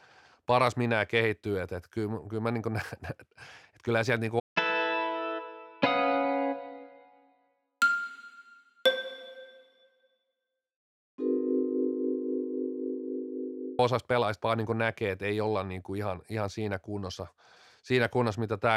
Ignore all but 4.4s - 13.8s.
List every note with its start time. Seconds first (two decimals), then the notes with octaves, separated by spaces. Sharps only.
4.57 E4 A4 B4
5.83 C#4 B4 F5 F#5 D#6
7.82 F6
8.85 C5
11.18 C4 D#4 F#4 G#4 A#4 B4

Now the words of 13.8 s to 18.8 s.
osasta pelaajista vaan niin kuin näkee, että ei olla niin kuin ihan, ihan siinä kunnossa, siinä kunnossa, mitä